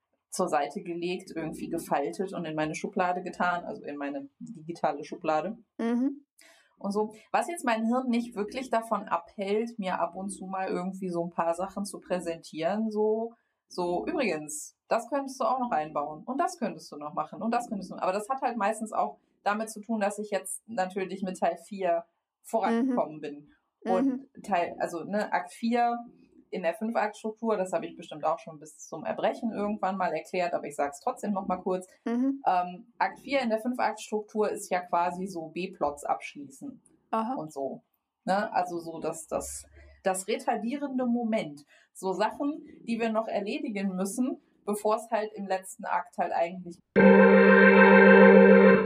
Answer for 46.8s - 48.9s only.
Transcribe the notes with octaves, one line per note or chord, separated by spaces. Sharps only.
G3 A4 A#4 C5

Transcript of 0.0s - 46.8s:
zur Seite gelegt, irgendwie gefaltet und in meine Schublade getan, also in meine digitale Schublade. Mhm. Und so, was jetzt mein Hirn nicht wirklich davon abhält, mir ab und zu mal irgendwie so ein paar Sachen zu präsentieren, so, so, übrigens, das könntest du auch noch einbauen und das könntest du noch machen und das könntest du, aber das hat halt meistens auch damit zu tun, dass ich jetzt natürlich mit Teil 4 vorangekommen mhm. bin. Und mhm. Teil, also, ne, Akt 4 in der Fünf-Akt-Struktur, das habe ich bestimmt auch schon bis zum Erbrechen irgendwann mal erklärt, aber ich sage es trotzdem noch mal kurz. Mhm. Ähm, Akt 4 in der Fünf-Akt-Struktur ist ja quasi so B-Plots abschließen Aha. und so. Ne? Also so das, das, das retardierende Moment. So Sachen, die wir noch erledigen müssen, bevor es halt im letzten Akt halt eigentlich